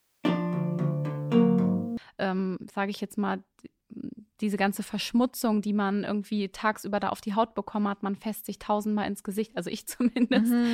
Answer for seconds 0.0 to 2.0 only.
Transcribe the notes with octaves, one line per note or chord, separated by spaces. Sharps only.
F3 D4
D2
D2
D3
F#3 A#3
G#2